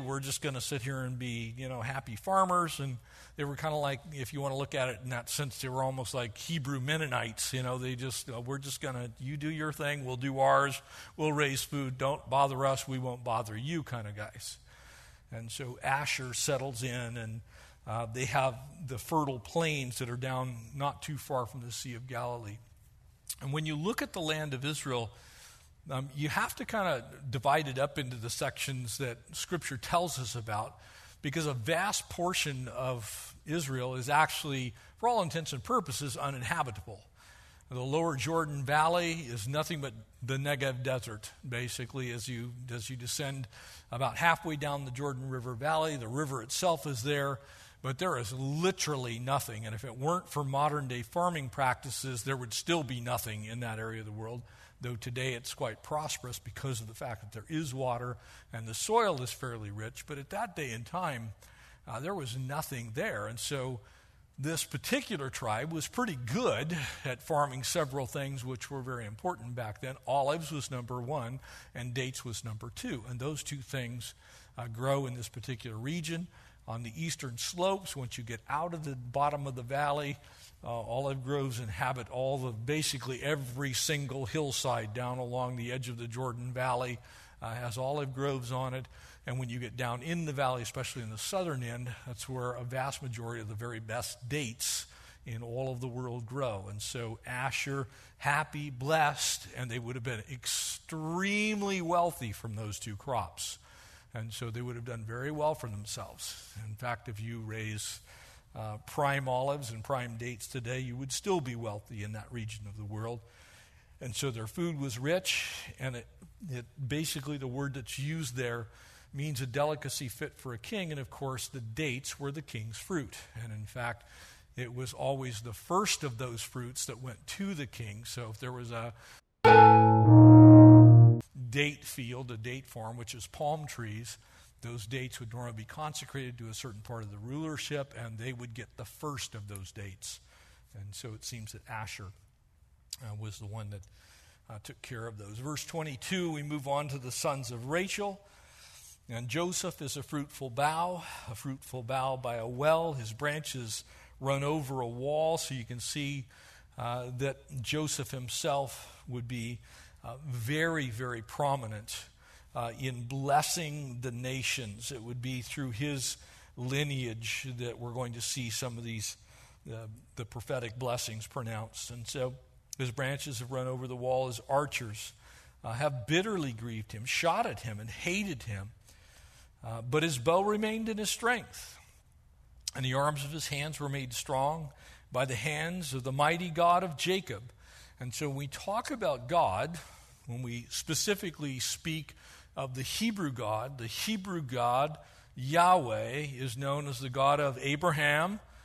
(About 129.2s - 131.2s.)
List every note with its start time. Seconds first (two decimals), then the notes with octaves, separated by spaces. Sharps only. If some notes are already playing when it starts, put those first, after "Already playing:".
129.44 A2 A4 B4 G#5
130.05 A#2 D#4